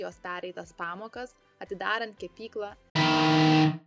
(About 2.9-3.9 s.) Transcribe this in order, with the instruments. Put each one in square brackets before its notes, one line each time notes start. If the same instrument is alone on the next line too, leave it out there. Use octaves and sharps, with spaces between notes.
[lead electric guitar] D#3 E4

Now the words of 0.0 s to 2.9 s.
jos pereitas pamokas, atidarant kepyklą